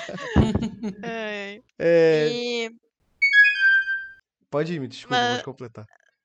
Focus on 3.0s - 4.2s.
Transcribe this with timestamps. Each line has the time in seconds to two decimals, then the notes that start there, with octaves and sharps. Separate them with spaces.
3.22 C#7
3.33 G#6
3.44 D#7
3.55 G6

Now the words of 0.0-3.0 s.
é. É, E.